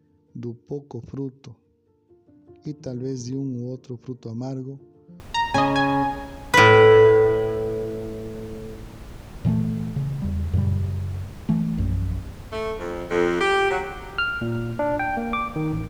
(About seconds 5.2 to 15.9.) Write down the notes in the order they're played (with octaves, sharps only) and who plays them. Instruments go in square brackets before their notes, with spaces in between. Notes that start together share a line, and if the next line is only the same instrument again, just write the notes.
[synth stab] A#5
[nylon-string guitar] C#3 [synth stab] D#5 G#5
[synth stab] G#5
[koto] A2 B4
[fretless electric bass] A#2 E3 F#3 A3
C#3
E2 G3
F#2 A#2 C#3 G3
E3 A3
A#1 F#2
[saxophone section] A3
F2
F2
G4
F#3
[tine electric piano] F6
A#2
D4
G5
A#3
D6
D#3
A1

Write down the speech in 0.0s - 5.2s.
do pouco fruto e talvez de um ou outro fruto amargo